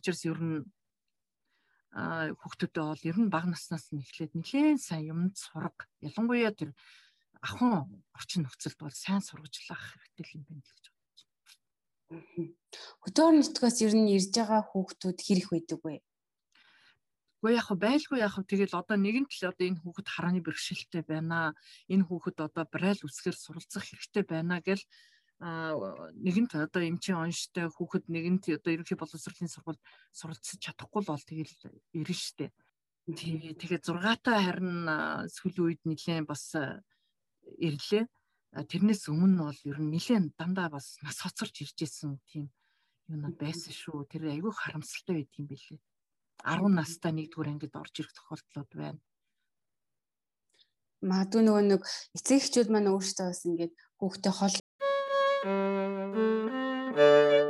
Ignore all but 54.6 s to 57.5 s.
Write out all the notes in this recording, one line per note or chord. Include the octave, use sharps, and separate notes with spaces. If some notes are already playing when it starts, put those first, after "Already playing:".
C#5
C#5
G3
A3
C4
D3 D5